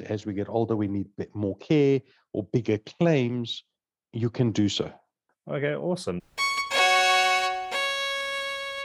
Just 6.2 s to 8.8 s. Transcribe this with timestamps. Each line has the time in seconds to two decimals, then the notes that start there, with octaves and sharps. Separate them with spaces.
6.38 C#6
6.71 F#4 C#5
7.71 C#5